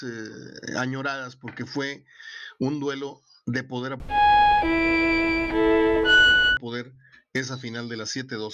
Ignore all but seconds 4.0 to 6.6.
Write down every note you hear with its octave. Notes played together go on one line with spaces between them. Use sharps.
G#5
E4 D7
E4 A4
F#6